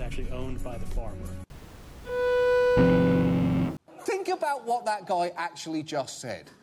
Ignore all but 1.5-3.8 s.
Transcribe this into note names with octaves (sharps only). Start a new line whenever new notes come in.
B4
G#1 C3 F3